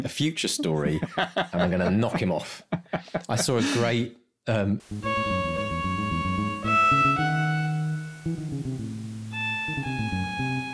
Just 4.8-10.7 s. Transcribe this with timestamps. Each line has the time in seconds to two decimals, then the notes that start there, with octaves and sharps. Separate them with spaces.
4.91 G#2
5.04 A2 C#5
5.17 A2
5.26 G#2
5.30 F#2
5.44 E2
5.57 G#2 C#5
5.71 E2
5.84 F#2
5.98 G#2
6.11 E2
6.25 F#2
6.38 G#2
6.64 A2 E5
6.91 C#3
7.05 C#3
7.18 D#3 F#5
8.26 E3
8.38 D#3
8.52 C#3
8.65 C3
8.79 A2
9.32 A5
9.68 D#3
9.77 C#3
9.85 C3 G#5
9.99 A2
10.12 F#2
10.39 C3